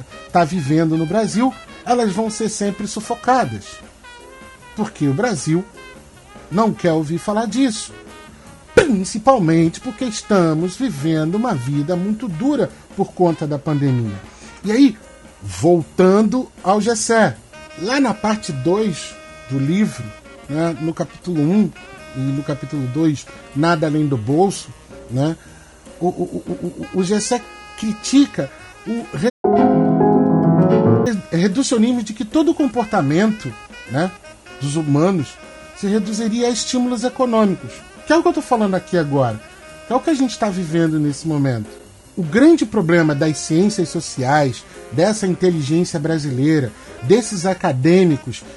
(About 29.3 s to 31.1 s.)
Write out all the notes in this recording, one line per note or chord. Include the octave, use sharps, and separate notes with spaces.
G#3 F#5
F5
C4 F#5
E3
E3
G#3 G#5
C4
E3
E3
F#3
A3
A#2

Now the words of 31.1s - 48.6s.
reducionismo de que todo comportamento né, dos humanos se reduziria a estímulos econômicos. Que é o que eu estou falando aqui agora. Que é o que a gente está vivendo nesse momento. O grande problema das ciências sociais, dessa inteligência brasileira, desses acadêmicos